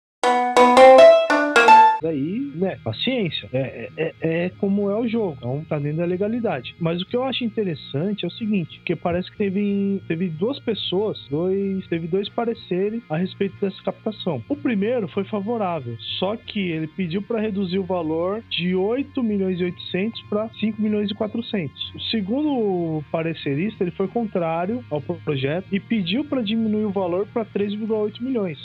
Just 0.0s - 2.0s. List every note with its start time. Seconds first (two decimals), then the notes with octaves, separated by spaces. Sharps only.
0.23 B3
0.56 B3
0.77 C4
0.98 E5
1.30 D4
1.56 A#3
1.68 A5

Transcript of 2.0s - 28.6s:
Aí, né, paciência. É, é, é como é o jogo. Então tá dentro da legalidade. Mas o que eu acho interessante é o seguinte, que parece que teve, teve duas pessoas, dois, teve dois pareceres a respeito dessa captação. O primeiro foi favorável, só que ele pediu para reduzir o valor de 8 milhões e 800 para 5 milhões e 400. O segundo parecerista, ele foi contrário ao projeto e pediu para diminuir o valor para 3,8 milhões.